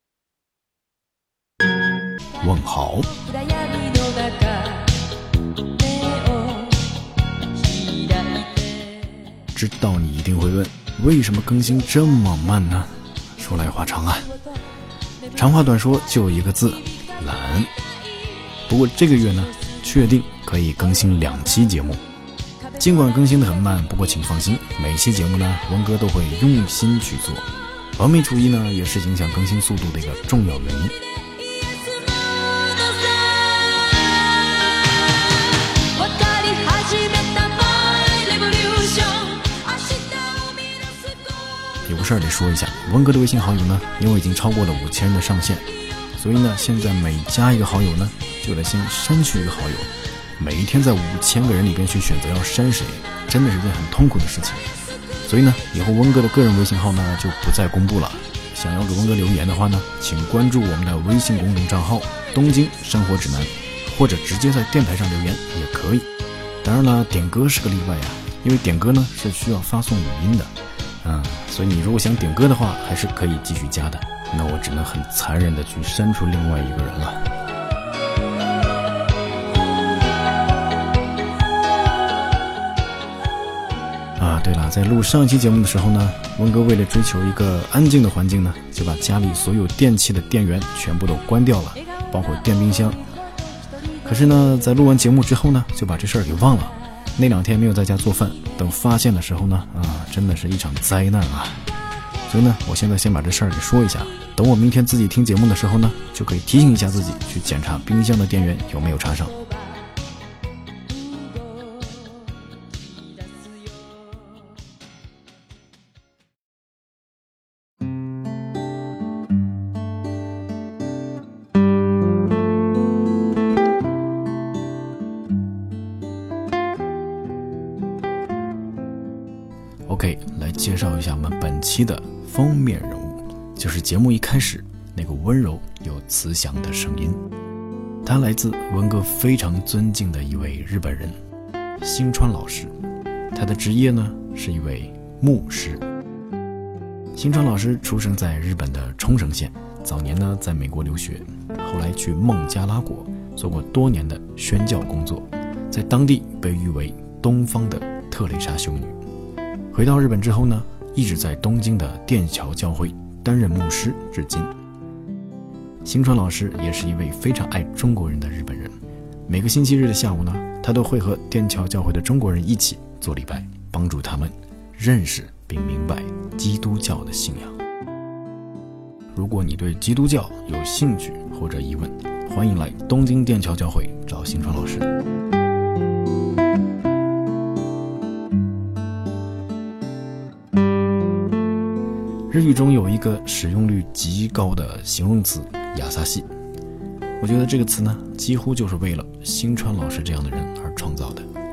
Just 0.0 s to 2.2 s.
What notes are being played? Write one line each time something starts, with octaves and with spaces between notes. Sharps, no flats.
C3 F#3 A#4 G#6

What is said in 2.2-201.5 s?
问好。知道你一定会问，为什么更新这么慢呢？说来话长啊，长话短说就一个字，懒。不过这个月呢，确定可以更新两期节目。尽管更新的很慢，不过请放心，每期节目呢，文哥都会用心去做。完美主义呢，也是影响更新速度的一个重要原因。有个事儿得说一下，文哥的微信好友呢，因为已经超过了五千人的上限，所以呢，现在每加一个好友呢，就得先删去一个好友。每一天在五千个人里边去选择要删谁，真的是件很痛苦的事情。所以呢，以后温哥的个人微信号呢就不再公布了。想要给温哥留言的话呢，请关注我们的微信公众账号“东京生活指南”，或者直接在电台上留言也可以。当然了，点歌是个例外呀，因为点歌呢是需要发送语音的。嗯，所以你如果想点歌的话，还是可以继续加的。那我只能很残忍的去删除另外一个人了。在录上一期节目的时候呢，温哥为了追求一个安静的环境呢，就把家里所有电器的电源全部都关掉了，包括电冰箱。可是呢，在录完节目之后呢，就把这事儿给忘了。那两天没有在家做饭，等发现的时候呢，啊，真的是一场灾难啊！所以呢，我现在先把这事儿给说一下，等我明天自己听节目的时候呢，就可以提醒一下自己去检查冰箱的电源有没有插上。期的封面人物，就是节目一开始那个温柔又慈祥的声音。他来自文哥非常尊敬的一位日本人，新川老师。他的职业呢是一位牧师。新川老师出生在日本的冲绳县，早年呢在美国留学，后来去孟加拉国做过多年的宣教工作，在当地被誉为东方的特蕾莎修女。回到日本之后呢，一直在东京的殿桥教会担任牧师至今。星川老师也是一位非常爱中国人的日本人，每个星期日的下午呢，他都会和殿桥教会的中国人一起做礼拜，帮助他们认识并明白基督教的信仰。如果你对基督教有兴趣或者疑问，欢迎来东京电桥教会找新川老师。日语中有一个使用率极高的形容词“亚萨西”，我觉得这个词呢，几乎就是为了新川老师这样的人而创造的。